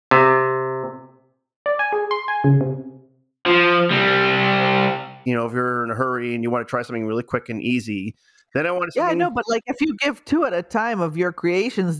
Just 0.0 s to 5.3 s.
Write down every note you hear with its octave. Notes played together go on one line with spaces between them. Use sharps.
C3
D5
G#5
G#4
C6
G#5
C#3
C3
F3
C3 G3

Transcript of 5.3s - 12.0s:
You know, if you're in a hurry and you want to try something really quick and easy, then I want to. Yeah, I know, but like if you give two at a time of your creations,